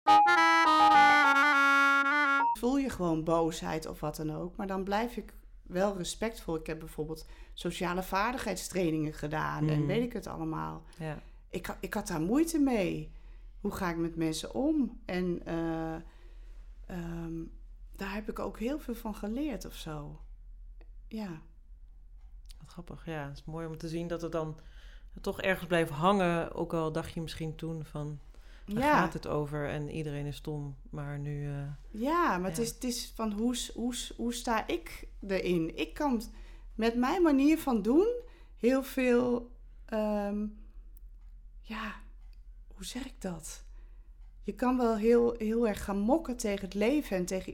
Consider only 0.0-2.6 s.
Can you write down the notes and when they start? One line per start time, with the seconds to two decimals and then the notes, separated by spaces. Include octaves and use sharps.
0.07 D#4 G#5
0.27 F4
0.36 E4
0.65 D#4 B5
0.80 G#5
0.90 D#4
0.94 D4 G#5
1.10 G5
1.24 C#4 A5
1.34 C#4
1.43 D4
1.53 C#4
2.04 C#4
2.11 D4
2.26 C#4
2.40 A#5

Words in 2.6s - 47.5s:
voel je gewoon boosheid of wat dan ook, maar dan blijf ik wel respectvol. Ik heb bijvoorbeeld sociale vaardigheidstrainingen gedaan en Mm. weet ik het allemaal. Ja. Ik, ik had daar moeite mee. Hoe ga ik met mensen om? En eh, ehm, daar heb ik ook heel veel van geleerd of zo. Ja, Wat grappig, ja. Het is mooi om te zien dat het dan toch ergens blijft hangen. Ook al dacht je misschien toen van, daar ja. gaat het over en iedereen is stom. Maar nu, eh, Ja, maar Het, is, het is van hoe, hoe, hoe sta ik erin? Ik kan met mijn manier van doen heel veel. ehm, ja, hoe zeg ik dat? Je kan wel heel, heel erg gaan mokken tegen het leven en tegen